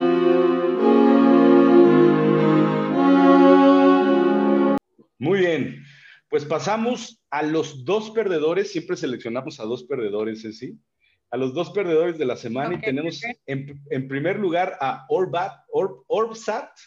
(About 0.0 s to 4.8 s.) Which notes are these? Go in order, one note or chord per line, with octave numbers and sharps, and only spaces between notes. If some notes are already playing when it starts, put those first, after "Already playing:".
Already playing: F3 C4 F#4
F3 A#3 C#4 G#4
F4
D#3 G#3 C4
D#4
F#3 C#4 F4
F#4
F3 G#3 C#4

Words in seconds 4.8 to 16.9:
Muy bien. Pues pasamos a los dos perdedores. Siempre seleccionamos a dos perdedores, ¿sí? A los dos perdedores de la semana y tenemos en, primer lugar a Orbat, Orbsat